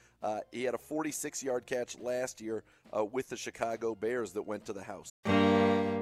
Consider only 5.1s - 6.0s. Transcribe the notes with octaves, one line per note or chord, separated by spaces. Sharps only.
G2 A#3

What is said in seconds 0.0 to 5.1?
Uh, he had a 46 yard catch last year uh, with the Chicago Bears that went to the house.